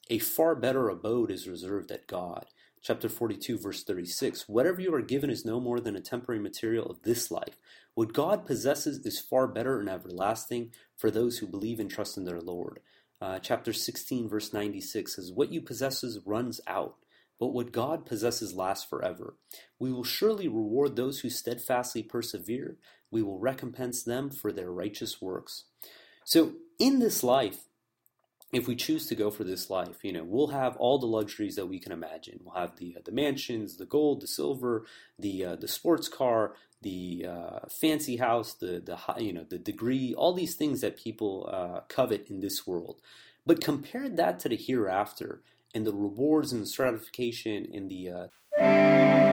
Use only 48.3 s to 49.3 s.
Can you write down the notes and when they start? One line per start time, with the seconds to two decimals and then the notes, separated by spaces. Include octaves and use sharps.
48.52 D5
48.59 D3 G3 C4 E5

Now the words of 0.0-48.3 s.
A far better abode is reserved at god. Chapter 42 verse 36 whatever you are given is no more than a temporary material of this life. What god possesses is far better and everlasting for those who believe and trust in their lord. Uh, chapter 16 verse 96 says what you possesses runs out but what god possesses lasts forever we will surely reward those who steadfastly persevere we will recompense them for their righteous works so in this life if we choose to go for this life, you know, we'll have all the luxuries that we can imagine. We'll have the uh, the mansions, the gold, the silver, the uh, the sports car, the uh, fancy house, the the high, you know the degree, all these things that people uh, covet in this world. But compare that to the hereafter and the rewards and the stratification and the uh,